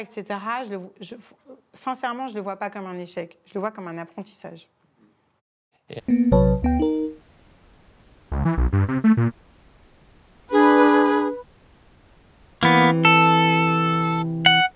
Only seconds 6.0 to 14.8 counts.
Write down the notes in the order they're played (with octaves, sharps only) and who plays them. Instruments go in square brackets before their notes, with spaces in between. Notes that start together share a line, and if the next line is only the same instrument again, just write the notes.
[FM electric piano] A#3 B3
A#1 C3 F#3 B4 C#5 A5
D2 B3 G5
D#4 A#4
[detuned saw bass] C#2
E3
B1
G2
C3
A3
A#2
[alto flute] D4 [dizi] G#4 [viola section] B4
[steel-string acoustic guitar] C3 E3 [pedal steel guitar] A#3 B3
[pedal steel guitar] A4
F#5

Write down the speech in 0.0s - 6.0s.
etc., je le, je, sincèrement, je le vois pas comme un échec. Je le vois comme un apprentissage. Et